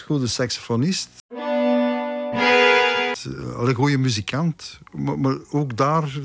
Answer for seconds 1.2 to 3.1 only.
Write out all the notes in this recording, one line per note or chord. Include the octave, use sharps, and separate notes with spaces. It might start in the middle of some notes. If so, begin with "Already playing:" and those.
B3 D4
B3 G#4 A#4 B4